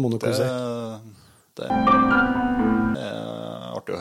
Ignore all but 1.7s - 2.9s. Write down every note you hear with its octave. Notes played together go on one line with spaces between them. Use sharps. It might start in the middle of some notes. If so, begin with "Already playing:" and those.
Already playing: A2 G3 C4 G5
C4 D6
B3 F6
B3
A2